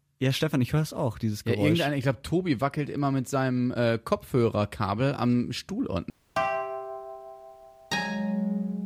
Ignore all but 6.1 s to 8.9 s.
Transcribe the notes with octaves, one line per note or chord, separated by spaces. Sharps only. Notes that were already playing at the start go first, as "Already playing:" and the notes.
G4 E5 G5 C6
F#3 G#3 G#5 A#5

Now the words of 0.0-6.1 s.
Ja, Stefan, ich höre es auch, dieses Ja, Geräusch. irgendeiner, ich glaube, Tobi wackelt immer mit seinem äh, Kopfhörerkabel am Stuhl unten.